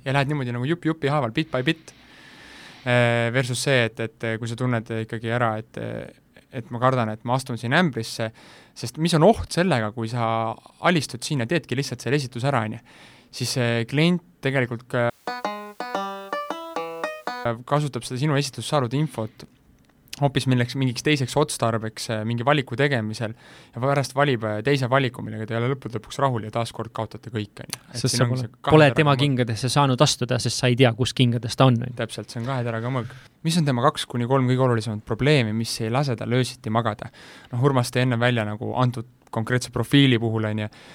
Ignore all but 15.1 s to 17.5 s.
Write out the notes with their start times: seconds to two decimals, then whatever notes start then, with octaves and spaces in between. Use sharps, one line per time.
15.27 B3
15.45 G#3
15.80 B3
15.95 G3
16.33 D5
16.50 E4
16.76 E3
17.04 D#5
17.27 B3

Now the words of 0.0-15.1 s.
-hmm. ja lähed niimoodi nagu jupp jupi haaval, bit by bit. Versus see, et, et kui sa tunned ikkagi ära, et et ma kardan, et ma astun siin ämbrisse, sest mis on oht sellega, kui sa alistud siin ja teedki lihtsalt selle esitluse ära, on ju, siis see klient tegelikult